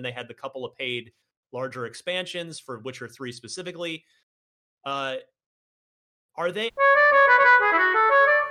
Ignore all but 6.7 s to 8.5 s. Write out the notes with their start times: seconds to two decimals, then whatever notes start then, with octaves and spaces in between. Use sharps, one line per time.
6.79 C#5
6.96 D5
7.12 C#5
7.28 B4
7.39 C#5
7.45 B4
7.62 G#4
7.72 E4
7.78 F#4
7.94 A4
8.10 C#5
8.27 D5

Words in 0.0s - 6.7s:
they had the couple of paid larger expansions for Witcher 3 specifically. Uh are they